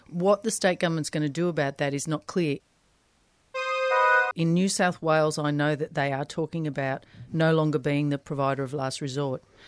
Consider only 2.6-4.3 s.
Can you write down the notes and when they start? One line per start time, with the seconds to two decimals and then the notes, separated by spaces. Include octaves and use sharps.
3.54 C5 D#6
3.91 B4 D#5 F#5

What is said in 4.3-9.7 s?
In New South Wales, I know that they are talking about no longer being the provider of last resort.